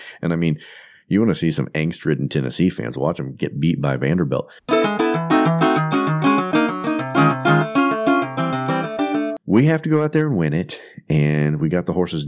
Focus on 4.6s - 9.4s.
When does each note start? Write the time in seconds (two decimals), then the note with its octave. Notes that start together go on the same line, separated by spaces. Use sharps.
4.69 B3 E4 A4
4.84 G#3
4.99 B3 E4 A4
5.14 E3
5.30 A3 C4 D#4 F#4
5.45 E3
5.61 A3 C4 D#4 F#4
5.76 D#3
5.92 G#3 C#4 F#4
6.07 D#3
6.22 G#3 C#4 F#4
6.38 F#3
6.53 A#3 D#4
6.69 F#3
6.84 A#3 D#4
6.99 C3
7.15 D#3 G#3 C#4 F4
7.30 C3
7.45 D#3 G#3 C#4 F4
7.60 A3
7.75 C#4 F4
7.91 A3
8.06 C#4 F4
8.22 C3
8.37 E3 G3 C4
8.53 C3
8.68 E3 G3 C4
8.83 A3
8.99 D4 G4
9.14 A3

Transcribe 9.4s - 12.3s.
We have to go out there and win it, and we got the horses to